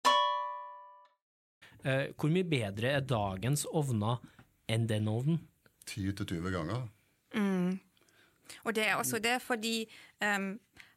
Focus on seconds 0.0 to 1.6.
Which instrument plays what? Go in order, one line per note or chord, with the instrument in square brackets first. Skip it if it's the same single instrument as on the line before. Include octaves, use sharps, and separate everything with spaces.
[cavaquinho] D5 B5 C#6